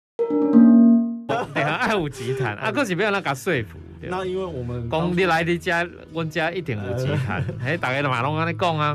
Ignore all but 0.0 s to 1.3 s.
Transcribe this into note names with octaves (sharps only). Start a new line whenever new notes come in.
A#4
D4
C#4
A#3